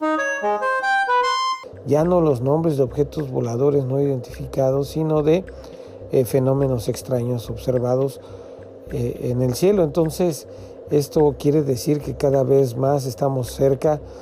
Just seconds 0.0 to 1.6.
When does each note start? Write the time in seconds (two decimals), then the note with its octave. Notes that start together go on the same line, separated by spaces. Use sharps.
0.01 D#4
0.18 C#5
0.43 G#3
0.61 C5
0.83 G5
1.08 B4
1.23 C6